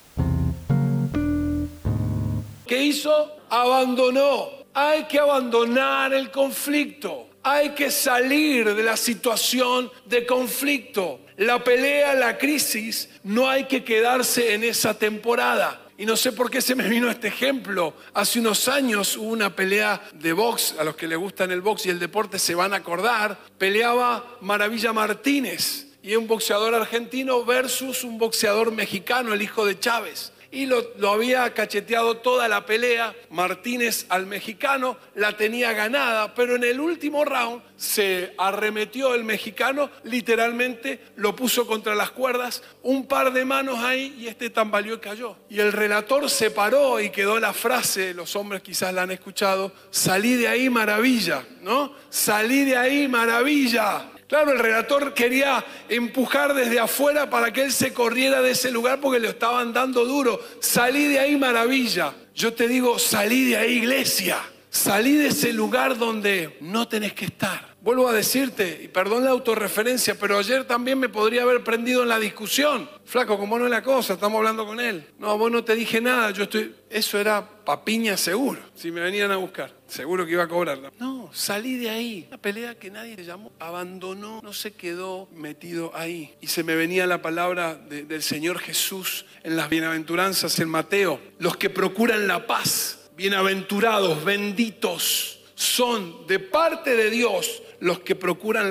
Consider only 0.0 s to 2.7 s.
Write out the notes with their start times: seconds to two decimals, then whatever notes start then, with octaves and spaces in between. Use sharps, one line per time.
0.17 B1 E2 C3
0.70 C#3 F3 F#3 A#3
1.12 E1 G2 D4
1.85 D2 G#2 B2